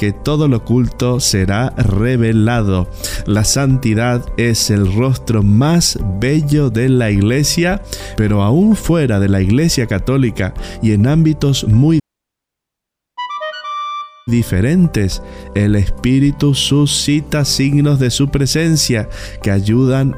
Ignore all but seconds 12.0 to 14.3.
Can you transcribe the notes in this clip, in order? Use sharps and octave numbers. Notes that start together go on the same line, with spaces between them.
B5
D6
D#5
F#6
D6